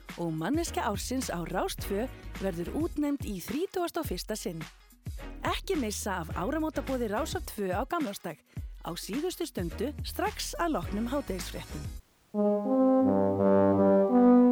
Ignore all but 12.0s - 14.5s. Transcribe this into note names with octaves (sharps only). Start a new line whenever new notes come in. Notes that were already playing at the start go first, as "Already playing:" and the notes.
G#3
C4
G2
G2
G3
B3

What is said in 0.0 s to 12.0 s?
og manneska ársins á Rástfjö verður útnefnd í 31. sinn. Ekki missa af áramótabóði Rásartfjö á gamlástag. Á síðustu stundu strax að loknum hátegisfréttum.